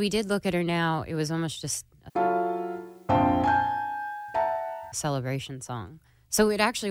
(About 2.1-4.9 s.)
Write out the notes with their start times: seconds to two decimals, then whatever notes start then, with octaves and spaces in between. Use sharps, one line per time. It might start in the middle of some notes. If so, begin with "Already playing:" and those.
2.15 F#3 E4 F4 A4 F5
3.09 A#1 F2 C5 F5 G5 A5
3.44 G#5 A5 G6
4.34 E5 F#5 A5 A#5